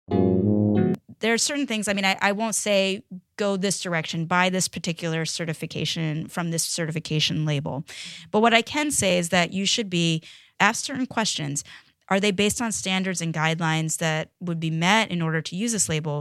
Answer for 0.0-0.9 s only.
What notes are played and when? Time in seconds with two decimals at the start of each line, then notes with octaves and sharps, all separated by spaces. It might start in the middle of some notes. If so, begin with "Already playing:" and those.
0.11 F#2 A2 G#3 B3 F4 G#4
0.43 G#2
0.75 D3 F3 G#3 B3 F#4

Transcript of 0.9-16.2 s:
there are certain things. I mean, I, I won't say go this direction, buy this particular certification from this certification label. But what I can say is that you should be asked certain questions are they based on standards and guidelines that would be met in order to use this label?